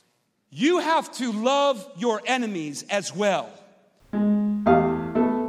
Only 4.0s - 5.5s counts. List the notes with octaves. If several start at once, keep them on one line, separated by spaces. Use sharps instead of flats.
G#3
E2 A3 G4 F5 D#6
A3 B3 A4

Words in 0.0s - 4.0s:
You have to love your enemies as well.